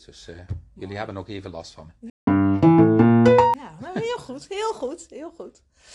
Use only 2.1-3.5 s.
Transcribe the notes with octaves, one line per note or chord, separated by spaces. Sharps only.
G2
E3
A2
A#2
B4
A#5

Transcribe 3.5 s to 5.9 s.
ja nou, heel goed, heel goed, heel goed.